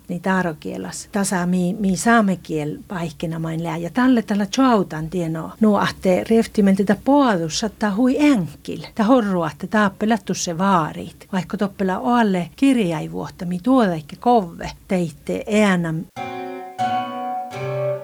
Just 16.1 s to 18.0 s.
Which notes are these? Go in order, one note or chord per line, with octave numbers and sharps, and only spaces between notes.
F#3 C4
D#3 B3 C#4 F#5
C3 G3 A3 C#4